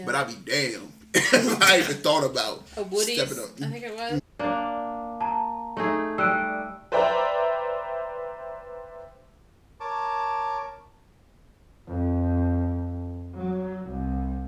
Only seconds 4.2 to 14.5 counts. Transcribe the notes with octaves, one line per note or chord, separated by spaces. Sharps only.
A#3 D4
A5 A#5
A3 D#4 G#4
G3 E6 F#6 D7
B4 C5 D5 E5 G5 A#5
A#4 C#5 A5 D6
F2
F#3
C2